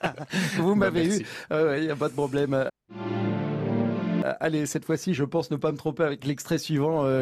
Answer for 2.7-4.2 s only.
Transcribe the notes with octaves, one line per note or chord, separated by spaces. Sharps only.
A2 G3 D4 F4
D3 F3 A3
A2 G3 A#3
F3 A3 D4 F4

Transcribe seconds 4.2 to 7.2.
Allez, cette fois-ci, je pense ne pas me tromper avec l'extrait suivant.